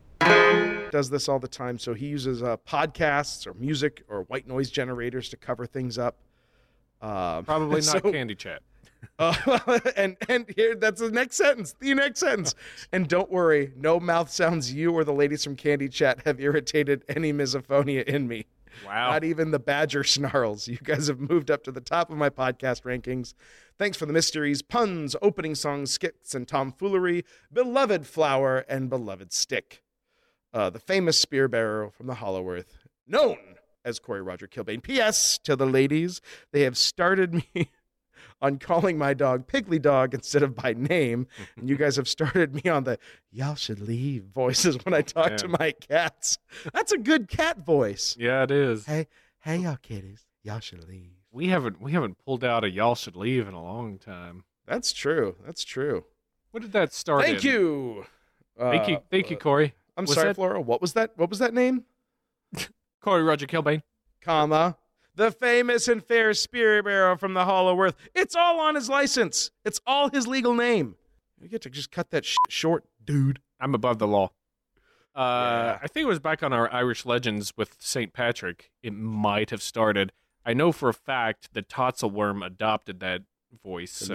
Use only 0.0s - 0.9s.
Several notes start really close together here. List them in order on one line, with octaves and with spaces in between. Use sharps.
E3 F3 G#3